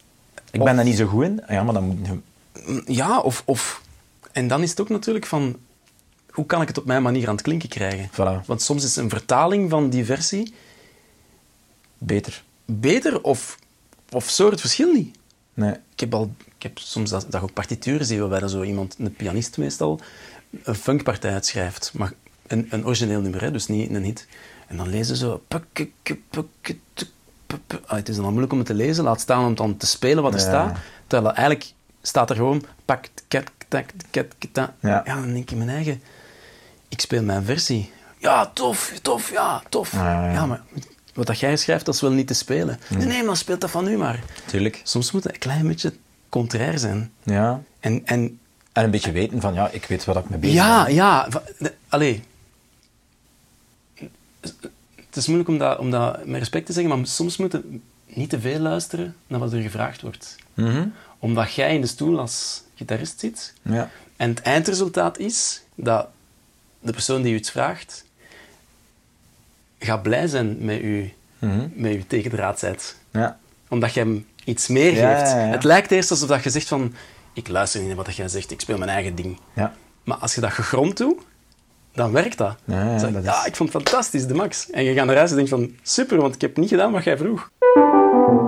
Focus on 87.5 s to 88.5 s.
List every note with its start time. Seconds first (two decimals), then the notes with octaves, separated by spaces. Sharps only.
87.62 B4
87.76 D4
87.93 G4
88.13 B3
88.28 A#2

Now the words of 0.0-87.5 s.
Ik ben daar niet zo goed in. Ja, maar dan moet je... Ja, of, of... En dan is het ook natuurlijk van... Hoe kan ik het op mijn manier aan het klinken krijgen? Voilà. Want soms is een vertaling van die versie Beter. beter of, of zo het verschil niet. Nee. Ik heb, al, ik heb soms dat, dat ook partituren zie waarbij zo iemand, een pianist meestal, een funkpartij uitschrijft. Maar een, een origineel nummer, hè, dus niet een hit. En dan lezen ze zo... Ah, het is dan moeilijk om het te lezen, laat staan om dan te spelen wat er Ja. staat. Terwijl eigenlijk staat er gewoon... Pak, ket, tak, ket, keta. Ja. ja, dan denk ik in mijn eigen... Ik speel mijn versie. Ja, tof, tof, ja, tof. Ja, ja, ja. maar wat dat jij schrijft, dat is wel niet te spelen. Nee, nee, maar speelt dat van u maar. Tuurlijk. Soms moet het een klein beetje contrair zijn. Ja. En, en En een beetje weten van, ja, ik weet wat ik mee bezig ja, ben. ja. Allee. Het is moeilijk om dat, om dat met respect te zeggen, maar soms moet je niet te veel luisteren naar wat er gevraagd wordt. Mhm. Omdat jij in de stoel als gitarist zit Ja. en het eindresultaat is dat de persoon die u iets vraagt gaat blij zijn met u, Mhm. met u tegendraad Ja. omdat je hem iets meer geeft. ja. Het lijkt eerst alsof dat je zegt van... Ik luister niet naar wat jij zegt, ik speel mijn eigen ding. Ja. Maar als je dat gegrond doet, dan werkt dat. Ja, ja, Dan zeg je, dat ja, is- ik vond het fantastisch, de max. En je gaat naar huis en denkt van... Super, want ik heb niet gedaan wat jij vroeg.